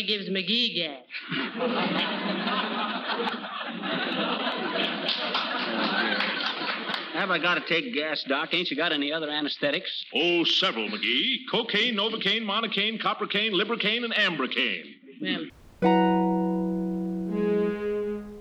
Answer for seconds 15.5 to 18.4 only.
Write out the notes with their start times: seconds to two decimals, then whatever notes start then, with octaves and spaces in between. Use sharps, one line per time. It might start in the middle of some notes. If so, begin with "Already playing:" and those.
15.82 F#3 E4 B4 F#5 A#5
17.32 G#3